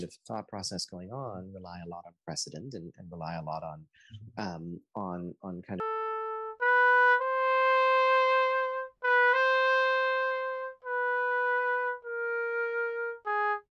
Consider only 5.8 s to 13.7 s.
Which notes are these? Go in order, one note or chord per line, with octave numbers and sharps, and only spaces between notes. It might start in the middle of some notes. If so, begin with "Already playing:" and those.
Already playing: A4
B4
C5
B4
C5
B4
A#4
G#4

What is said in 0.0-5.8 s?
of thought process going on rely a lot on precedent and, and rely a lot on mm-hmm. um, on on kind